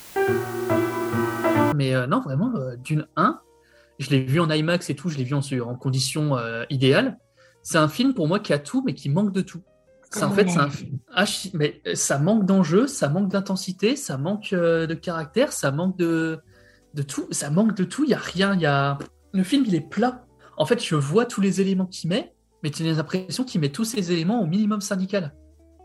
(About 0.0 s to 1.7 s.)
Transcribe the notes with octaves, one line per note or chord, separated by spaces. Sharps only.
G4
A#2 F#4
A#2 E4
A#2
E4
A#2 D4